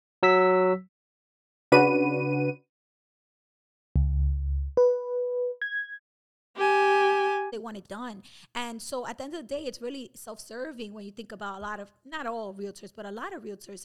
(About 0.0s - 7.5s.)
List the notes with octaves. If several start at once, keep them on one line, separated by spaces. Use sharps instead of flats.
F#3 E6 B6
C#3 D4 F#4 B4 D#7
C#2
B4
G#6
G4 G#5